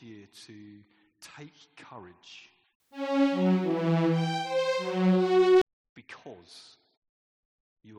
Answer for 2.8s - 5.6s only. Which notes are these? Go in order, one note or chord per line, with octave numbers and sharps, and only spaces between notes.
C#4
F#3
E3
G5
C5
F#3
F#4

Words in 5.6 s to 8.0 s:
because you